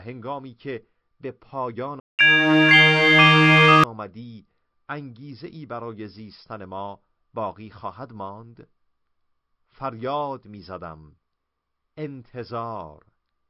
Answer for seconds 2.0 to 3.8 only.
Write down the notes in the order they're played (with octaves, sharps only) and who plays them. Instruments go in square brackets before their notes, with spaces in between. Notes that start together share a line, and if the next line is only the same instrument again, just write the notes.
[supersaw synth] D#3 [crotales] G#6 D7 F7
[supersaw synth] D#3 [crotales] G#6 C7 G7
[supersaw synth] D#3 [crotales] D6 G#6 D#7 G7
[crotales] D#6